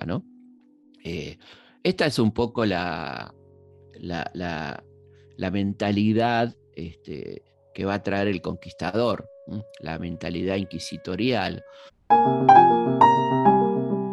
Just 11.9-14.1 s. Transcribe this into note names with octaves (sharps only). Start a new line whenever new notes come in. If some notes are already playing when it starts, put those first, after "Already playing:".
A#3 G#5
C3
C3
G5
F3 G#5
A#3
C3
A#3 A#5
C3
C3
G3 G#5
A#3
C3
G3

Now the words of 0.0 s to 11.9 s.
¿no? Eh, esta es un poco la, la, mentalidad este, que va a traer el conquistador, la mentalidad inquisitorial